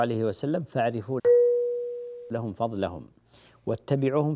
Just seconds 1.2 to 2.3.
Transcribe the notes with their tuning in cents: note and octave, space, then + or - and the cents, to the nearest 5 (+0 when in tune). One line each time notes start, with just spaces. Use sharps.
B4 -35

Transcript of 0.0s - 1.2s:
عليه وسلم فاعرفوا